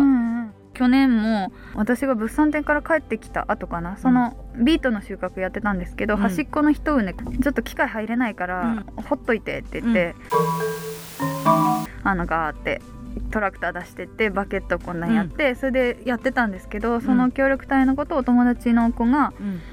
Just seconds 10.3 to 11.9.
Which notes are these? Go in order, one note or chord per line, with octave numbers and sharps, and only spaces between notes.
E3 F3 A4 A#4 B5
A4
D#3 C#4
E3 A3 D#4 E5 B5 D6
F#5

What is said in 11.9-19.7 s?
あのガーってトラクター出してってバケットこんなんやって、それでやってたんですけどその協力隊の子とお友達の子が、うん。